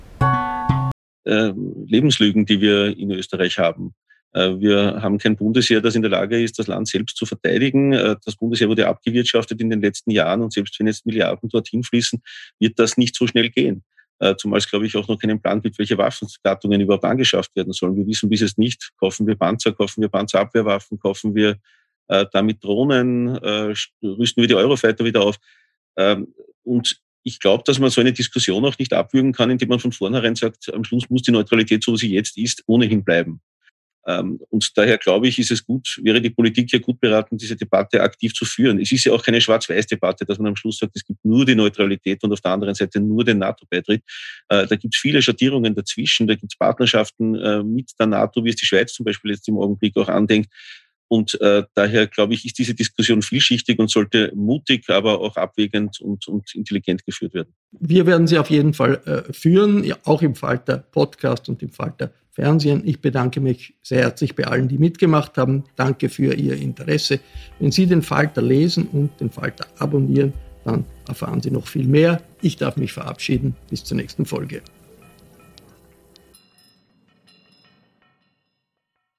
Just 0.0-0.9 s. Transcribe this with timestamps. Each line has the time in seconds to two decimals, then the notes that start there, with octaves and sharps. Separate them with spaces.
0.21 C3 C#5 F#5 A5
0.33 B3
0.69 C3